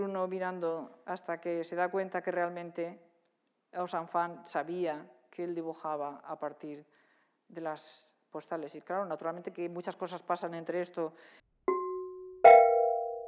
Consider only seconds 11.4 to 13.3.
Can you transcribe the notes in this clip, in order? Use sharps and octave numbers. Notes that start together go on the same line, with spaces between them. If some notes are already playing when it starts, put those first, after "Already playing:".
F#4
A#4 B4 E5 F5 G5